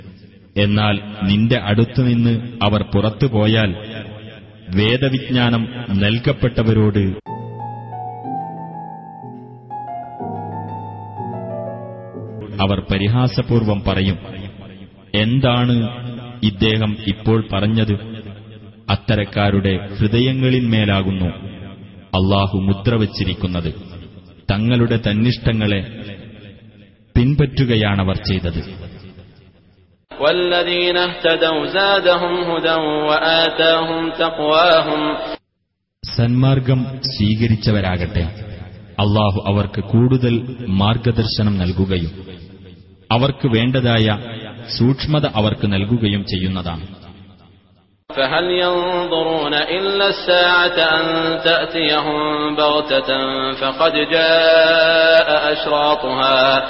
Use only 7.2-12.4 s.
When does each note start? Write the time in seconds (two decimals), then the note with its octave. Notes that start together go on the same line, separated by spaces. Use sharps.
7.26 A#2 F3 G#3 A5
7.59 G#5
7.92 F#5
8.24 C3 E3 A3 G5
8.40 A5
8.57 A5
8.73 G#5
9.22 B2 G#3
9.70 G#5
9.87 F5
10.03 F5
10.19 G#2 E3 G3 A#3 F#5
10.36 G#5
10.52 A5
10.68 A5
11.17 A#2 F#3 A#3 G#5
11.33 E5
11.50 D5
11.66 C#5
12.14 A2 F3 A3